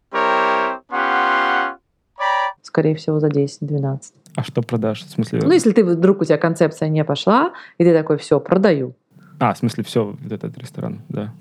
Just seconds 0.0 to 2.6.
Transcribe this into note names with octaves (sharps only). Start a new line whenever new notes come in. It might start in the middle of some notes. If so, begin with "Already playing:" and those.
G3 C4 E4 G4 A#4 C#5
B3 C#4 F4 G4 F#5 C6
C#5 D5 G5 A#5 B5